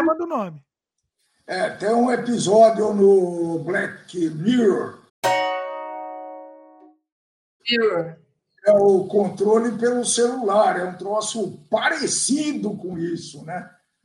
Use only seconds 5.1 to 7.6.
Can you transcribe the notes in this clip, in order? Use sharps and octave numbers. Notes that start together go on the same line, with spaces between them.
D#4 F#4 C#5 F#5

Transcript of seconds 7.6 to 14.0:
Mirror é o controle pelo celular, é um troço parecido com isso, né?